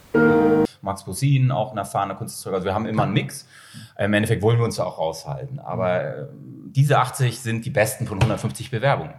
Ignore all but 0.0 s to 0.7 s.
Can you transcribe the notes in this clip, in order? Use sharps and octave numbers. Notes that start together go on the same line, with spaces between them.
D#3 A#3 A#4
G#2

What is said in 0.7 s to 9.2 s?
Max Bosin, auch ein erfahrener Kunsthistoriker. Also wir haben immer einen Mix. Im Endeffekt wollen wir uns da auch raushalten. Aber äh, diese 80 sind die besten von 150 Bewerbungen.